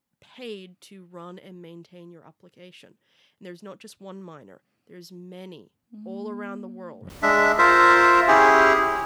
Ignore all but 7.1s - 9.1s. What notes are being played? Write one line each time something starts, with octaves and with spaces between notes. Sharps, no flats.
G#3 D4 E5
F4 A#4 C5 E5
C#4 E4 G4 G#4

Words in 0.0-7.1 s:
paid to run and maintain your application. And there's not just one miner, there's many all around the world.